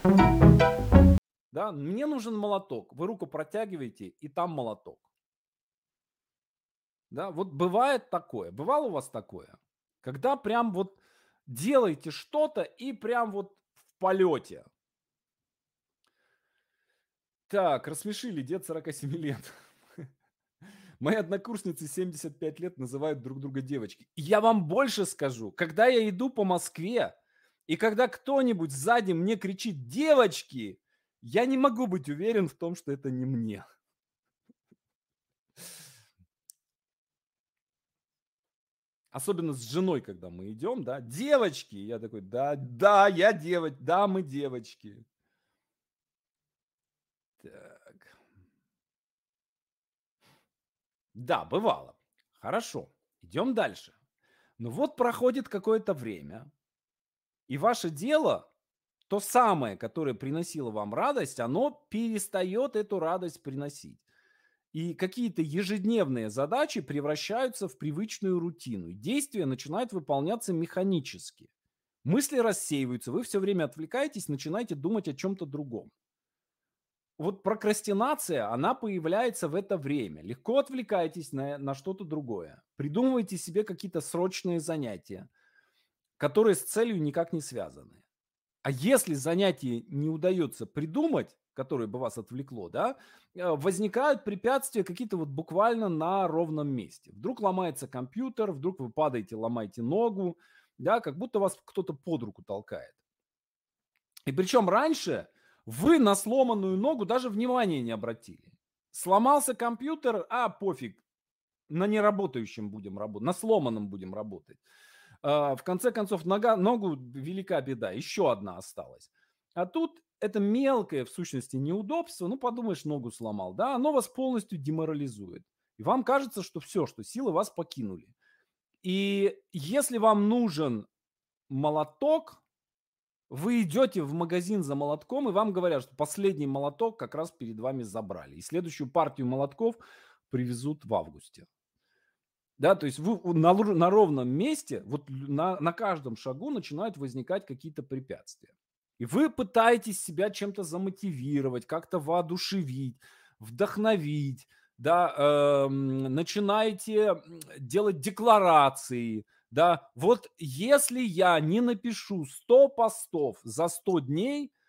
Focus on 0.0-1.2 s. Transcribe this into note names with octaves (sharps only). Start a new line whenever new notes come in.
F#3 G3
A1 B2 E4 F#5 A#5 D7
D2 A2 C3 E3 G#3
B4 E5 G5
G#1
G#1 E2 G2 F#3 C#4 C#5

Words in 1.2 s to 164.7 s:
да, мне нужен молоток, вы руку протягиваете, и там молоток. Да, вот бывает такое, бывало у вас такое, когда прям вот делаете что-то и прям вот в полете. Так, рассмешили дед 47 лет. Мои однокурсницы 75 лет называют друг друга девочки. я вам больше скажу. Когда я иду по Москве, и когда кто-нибудь сзади мне кричит «девочки», я не могу быть уверен в том, что это не мне. Особенно с женой, когда мы идем, да, девочки. Я такой, да, да, я девочка, да, мы девочки. Так. Да, бывало. Хорошо, идем дальше. Ну вот проходит какое-то время, и ваше дело, то самое, которое приносило вам радость, оно перестает эту радость приносить. И какие-то ежедневные задачи превращаются в привычную рутину. Действия начинают выполняться механически. Мысли рассеиваются, вы все время отвлекаетесь, начинаете думать о чем-то другом вот прокрастинация, она появляется в это время. Легко отвлекайтесь на, на что-то другое. Придумывайте себе какие-то срочные занятия, которые с целью никак не связаны. А если занятие не удается придумать, которое бы вас отвлекло, да, э, возникают препятствия какие-то вот буквально на ровном месте. Вдруг ломается компьютер, вдруг вы падаете, ломаете ногу, да, как будто вас кто-то под руку толкает. И причем раньше– вы на сломанную ногу даже внимания не обратили. Сломался компьютер, а пофиг, на неработающем будем работать, на сломанном будем работать. А, в конце концов, нога, ногу велика беда, еще одна осталась. А тут это мелкое, в сущности, неудобство, ну, подумаешь, ногу сломал, да, оно вас полностью деморализует. И вам кажется, что все, что силы вас покинули. И если вам нужен молоток, вы идете в магазин за молотком, и вам говорят, что последний молоток как раз перед вами забрали. И следующую партию молотков привезут в августе. Да, то есть вы на, на ровном месте, вот на, на каждом шагу начинают возникать какие-то препятствия. И вы пытаетесь себя чем-то замотивировать, как-то воодушевить, вдохновить, да, э, начинаете делать декларации, да, вот если я не напишу 100 постов за 100 дней,